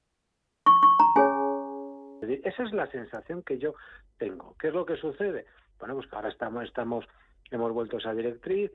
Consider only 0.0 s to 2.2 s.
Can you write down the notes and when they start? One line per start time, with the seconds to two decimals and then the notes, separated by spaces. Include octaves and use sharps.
0.66 C#6
0.83 C#6
1.00 A#5
1.16 C#4 G#4 C#5 G#5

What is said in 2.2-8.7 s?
Esa es la sensación que yo tengo. ¿Qué es lo que sucede? Bueno, pues que ahora estamos, estamos hemos vuelto a esa directriz.